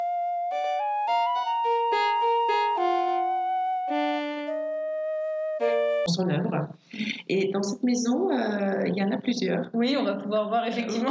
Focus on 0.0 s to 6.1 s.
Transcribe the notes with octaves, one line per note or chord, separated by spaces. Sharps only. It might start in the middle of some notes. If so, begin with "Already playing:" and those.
Already playing: F5
D5 F#5
G#5
F5 A#5
B5
F#5
A#5
A#4
G#4
A#4
G#4
F4 F#5
D4
D#5
A#3 D5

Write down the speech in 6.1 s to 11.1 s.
son œuvre. Et dans cette maison, euh, il y en a plusieurs. Oui, on va pouvoir voir effectivement.